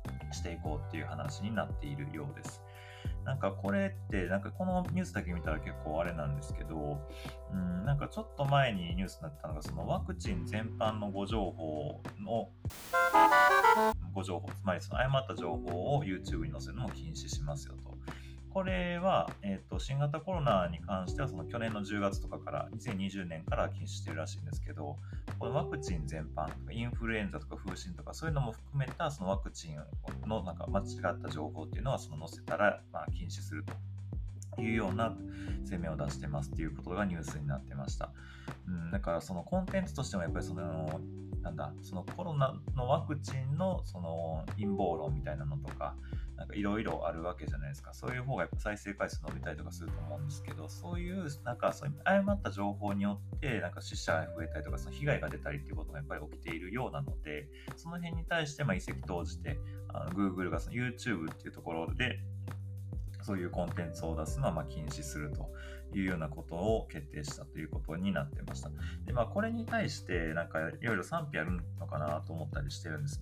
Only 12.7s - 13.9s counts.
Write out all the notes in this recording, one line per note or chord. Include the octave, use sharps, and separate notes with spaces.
C5 F5
D4 E4 G#4
D5 F#5 B5
G4 C#5 G5
A4 A#4 B5
A3